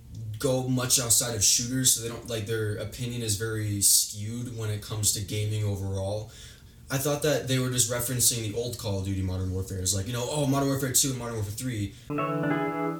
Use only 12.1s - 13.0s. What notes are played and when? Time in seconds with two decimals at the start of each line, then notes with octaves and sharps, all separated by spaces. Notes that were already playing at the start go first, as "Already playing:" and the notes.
Already playing: D3
12.18 E3 C#5 E5
12.43 D4
12.51 E4 G#4
12.68 E3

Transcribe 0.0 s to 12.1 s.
go much outside of shooters, so they don't like their opinion is very skewed when it comes to gaming overall. I thought that they were just referencing the old Call of Duty Modern Warfare. It's like, you know, oh, Modern Warfare 2 and Modern Warfare 3